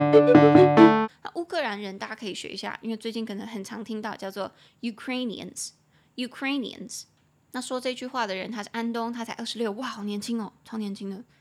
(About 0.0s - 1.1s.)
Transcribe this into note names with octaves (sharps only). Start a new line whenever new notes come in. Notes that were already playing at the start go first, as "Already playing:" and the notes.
Already playing: D3
D4 A4
B4
D3
A4
D3 F#4
A3 E4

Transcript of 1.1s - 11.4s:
那乌克兰人大家可以学一下，因为最近可能很常听到叫做 Ukrainians。Ukrainians。那说这句话的人他是安东，他才二十六，哇，好年轻哦，超年轻的。